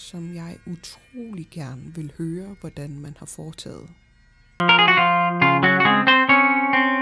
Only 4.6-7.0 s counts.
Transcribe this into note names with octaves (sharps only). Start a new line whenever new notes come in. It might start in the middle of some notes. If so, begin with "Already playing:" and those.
Already playing: F3
A#4
G#4
F#4
F3 F4
C#3 F4
F#3 F#4
F#4
G#3 C4 G#4
C4 C5
C4 C#4 C#5
C4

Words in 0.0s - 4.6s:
som jeg utrolig gerne vil høre, hvordan man har foretaget.